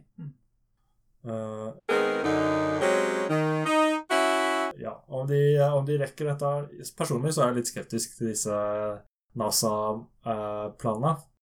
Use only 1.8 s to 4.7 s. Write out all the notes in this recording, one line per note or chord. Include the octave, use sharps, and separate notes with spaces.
D#3 G#3 B3 C4 G#4 A#4
F#2 D3 D#4
F#3 G#3 C4 C#4 G4 C#5
D#3
D#4
C#4 E4 F#4 E5